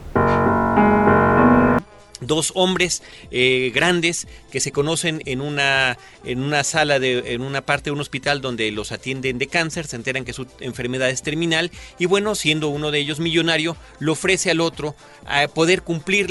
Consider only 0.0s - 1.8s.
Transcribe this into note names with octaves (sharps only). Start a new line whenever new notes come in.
F#1
F#1
G#3
F#1
E2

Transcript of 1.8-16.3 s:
dos hombres eh, grandes que se conocen en una en una sala de en una parte de un hospital donde los atienden de cáncer se enteran que su enfermedad es terminal y bueno siendo uno de ellos millonario lo ofrece al otro a poder cumplir